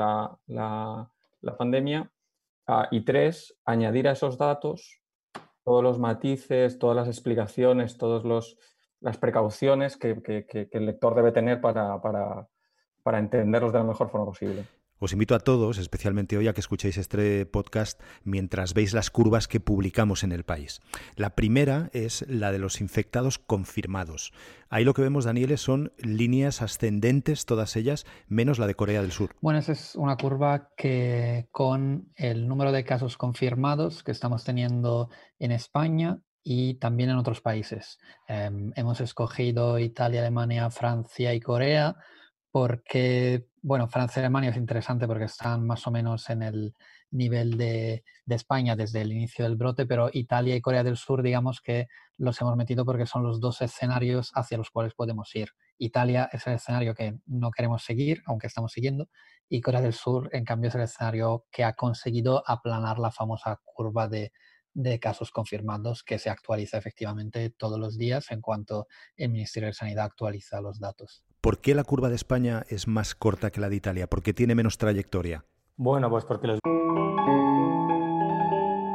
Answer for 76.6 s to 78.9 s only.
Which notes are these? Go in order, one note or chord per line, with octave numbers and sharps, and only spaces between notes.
E3 C#6
C6
G3 C#6
G#5
C#3 A5
E3
E3 G#5
G3 G#5
A5
G#5
G3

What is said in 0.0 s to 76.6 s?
la, la- pandemia. Y tres, añadir a esos datos todos los matices, todas las explicaciones, todas las precauciones que- que- que el lector debe tener para, para- para entenderlos de la mejor forma posible. Os invito a todos, especialmente hoy, a que escuchéis este podcast mientras veis las curvas que publicamos en el país. La primera es la de los infectados confirmados. Ahí lo que vemos, Daniel, son líneas ascendentes, todas ellas, menos la de Corea del Sur. Bueno, esa es una curva que con el número de casos confirmados que estamos teniendo en España y también en otros países. Em, hemos escogido Italia, Alemania, Francia y Corea porque, bueno, Francia y Alemania es interesante porque están más o menos en el nivel de, España desde el inicio del brote, pero Italia y Corea del Sur, digamos que los hemos metido porque son los dos escenarios hacia los cuales podemos ir. Italia es el escenario que no queremos seguir, aunque estamos siguiendo, y Corea del Sur, en cambio, es el escenario que ha conseguido aplanar la famosa curva de, de casos confirmados que se actualiza efectivamente todos los días en cuanto el Ministerio de Sanidad actualiza los datos. ¿Por qué la curva de España es más corta que la de Italia? ¿Por qué tiene menos trayectoria? Bueno, pues porque los